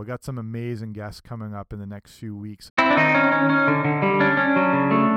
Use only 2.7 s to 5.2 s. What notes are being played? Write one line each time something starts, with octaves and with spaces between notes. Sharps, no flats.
C4 E4
D4
D#3 D#4
C#4
C#4
C#4
D3
D3
G3
C#4 D4
C#4
F#3
C#3
A3